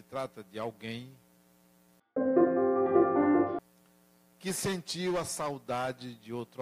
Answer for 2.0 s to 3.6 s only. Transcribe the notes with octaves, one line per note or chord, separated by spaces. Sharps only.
C4
F4
G4
G4
G4
F4
D4
F4